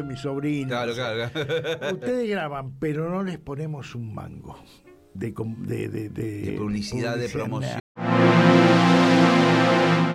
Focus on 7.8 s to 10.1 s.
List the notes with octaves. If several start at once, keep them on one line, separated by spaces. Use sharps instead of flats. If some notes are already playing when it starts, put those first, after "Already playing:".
A#2 E3 F3 C4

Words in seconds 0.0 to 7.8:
de mi sobrino. Claro, claro, claro. Ustedes graban, pero no les ponemos un mango. De, com- de, de- de- De publicidad, de promoción.